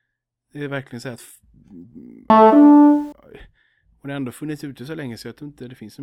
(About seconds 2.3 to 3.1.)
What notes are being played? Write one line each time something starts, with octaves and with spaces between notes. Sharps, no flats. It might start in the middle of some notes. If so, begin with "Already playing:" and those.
Already playing: A3
D4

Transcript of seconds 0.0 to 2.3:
Det är verkligen så här att